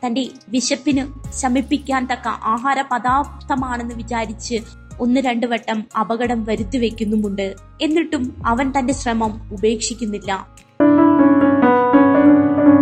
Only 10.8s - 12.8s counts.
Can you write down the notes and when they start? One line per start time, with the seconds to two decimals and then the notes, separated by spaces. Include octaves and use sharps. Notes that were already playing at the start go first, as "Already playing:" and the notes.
Already playing: D4 E4
10.98 E4
11.19 C#4
11.41 C#4
11.62 B3
11.93 C#4
12.14 D4
12.26 C#4
12.58 D4
12.66 C#4